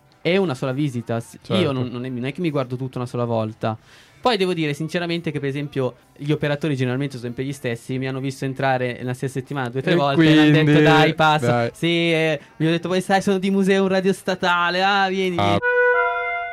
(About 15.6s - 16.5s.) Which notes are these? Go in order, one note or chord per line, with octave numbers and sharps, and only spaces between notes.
B4
F5